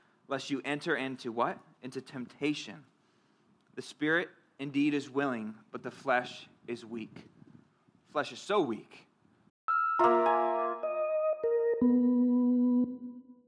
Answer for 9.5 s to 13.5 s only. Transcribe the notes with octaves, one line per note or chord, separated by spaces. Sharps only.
E6 F6
A#3 F4 E5 A#5
G#5
D#5
A#4
B3